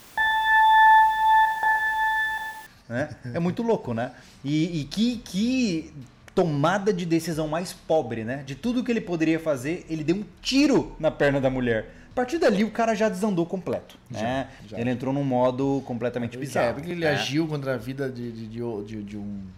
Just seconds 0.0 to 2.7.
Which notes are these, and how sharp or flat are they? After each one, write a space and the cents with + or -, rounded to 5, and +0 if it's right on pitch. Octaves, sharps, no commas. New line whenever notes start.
A5 -5
A5 -10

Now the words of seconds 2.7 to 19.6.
né? É muito louco, né? E, e que, que tomada de decisão mais pobre, né? De tudo que ele poderia fazer, ele deu um tiro na perna da mulher. A partir dali o cara já desandou completo, né? já. Ele entrou num modo completamente É, bizarro. porque ele né? agiu contra a vida de, de, de, de- um,